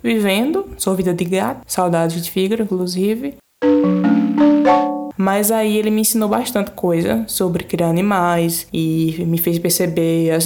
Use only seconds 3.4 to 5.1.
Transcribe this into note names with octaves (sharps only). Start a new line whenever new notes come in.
D4 B4
F#3
A3 C#4 D4
D4 D5
C5 C#5 F#5 A5 C#6